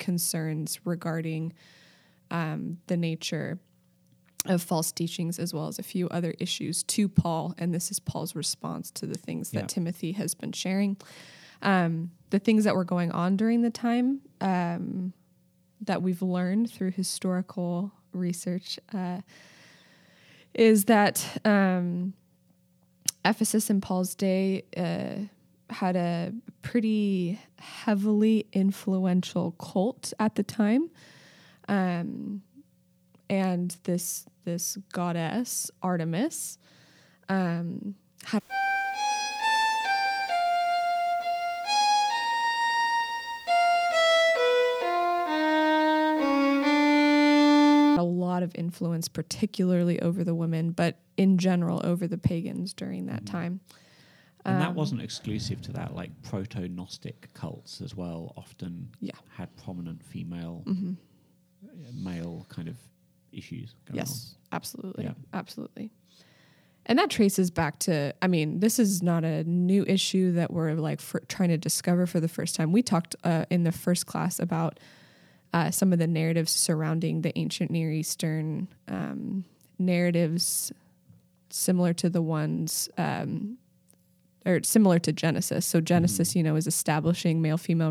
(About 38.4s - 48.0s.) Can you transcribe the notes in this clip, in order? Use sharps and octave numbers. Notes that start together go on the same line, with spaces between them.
G5
G#5
A5
G5
F5
F5
G#5
A#5
F5
E5
B4
F4
D#4
C#4
D4